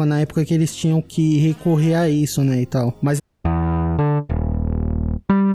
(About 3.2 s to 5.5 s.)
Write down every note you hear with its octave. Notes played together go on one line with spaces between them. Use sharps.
E2
D3
D#1
G3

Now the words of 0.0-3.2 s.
na época que eles tinham que recorrer a isso, né? E tal. Mas